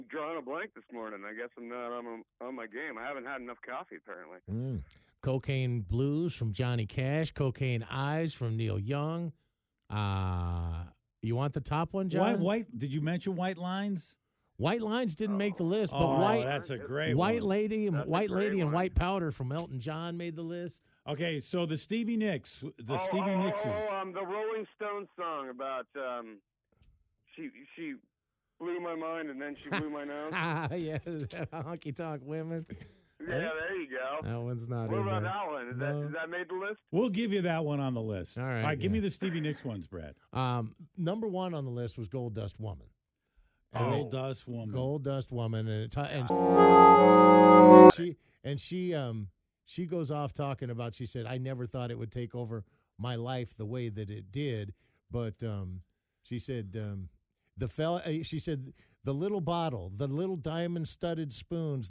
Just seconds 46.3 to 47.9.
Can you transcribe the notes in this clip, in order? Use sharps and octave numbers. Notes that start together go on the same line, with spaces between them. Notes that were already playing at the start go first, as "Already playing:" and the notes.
Already playing: F#2 F3
G#4
G#2 F#3
F#4